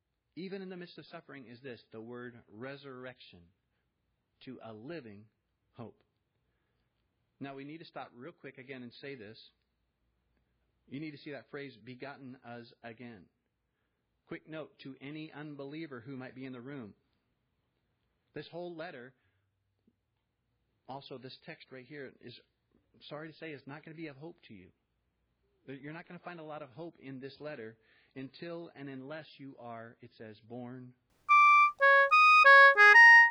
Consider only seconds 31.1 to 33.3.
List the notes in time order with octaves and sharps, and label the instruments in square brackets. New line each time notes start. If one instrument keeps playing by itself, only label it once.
[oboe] D6
C#5
D#6
C#5
G#4
A#5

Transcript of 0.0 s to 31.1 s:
even in the midst of suffering, is this the word resurrection to a living hope. Now, we need to stop real quick again and say this. You need to see that phrase, begotten us again. Quick note to any unbeliever who might be in the room. This whole letter, also this text right here, is sorry to say, is not going to be of hope to you. You're not going to find a lot of hope in this letter until and unless you are, it says, born